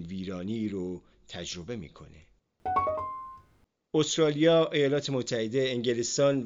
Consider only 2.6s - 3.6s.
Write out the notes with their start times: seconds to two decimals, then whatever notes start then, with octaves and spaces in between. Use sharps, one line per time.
2.66 F#5
2.76 C#6
2.87 D#5
2.97 C6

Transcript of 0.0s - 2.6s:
ویرانی رو تجربه می‌کنه.